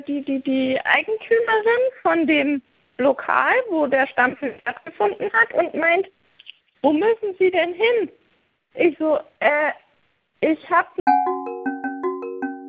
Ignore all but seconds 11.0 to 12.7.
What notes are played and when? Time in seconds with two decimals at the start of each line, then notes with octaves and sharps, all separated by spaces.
11.07 C#4 F#5 G#5
11.26 F#4
11.46 A#4
11.66 C#4
11.84 C#4
12.03 F#4
12.22 A#4
12.42 C#4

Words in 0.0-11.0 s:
die, die, die Eigentümerin von dem Lokal, wo der Stammtisch stattgefunden hat und meint, wo müssen Sie denn hin? Ich so, äh, ich habe